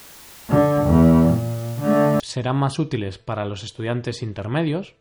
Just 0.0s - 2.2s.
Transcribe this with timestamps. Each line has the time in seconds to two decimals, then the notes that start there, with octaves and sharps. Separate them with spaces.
0.49 D3
0.86 E2
1.29 A#2
1.81 D3 A3